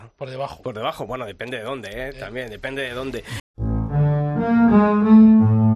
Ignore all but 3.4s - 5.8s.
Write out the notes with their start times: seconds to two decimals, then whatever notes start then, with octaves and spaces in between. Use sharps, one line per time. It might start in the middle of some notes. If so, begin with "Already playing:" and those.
3.60 A1
3.92 D3
4.37 A#3
4.71 G#3
5.04 A3
5.38 A2